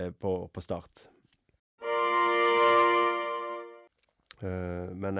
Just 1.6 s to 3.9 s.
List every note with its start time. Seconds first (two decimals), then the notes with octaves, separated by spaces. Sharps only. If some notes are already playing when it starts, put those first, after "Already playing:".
1.83 F4 A#4 D5 C6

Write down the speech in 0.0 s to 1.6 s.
på, på Start.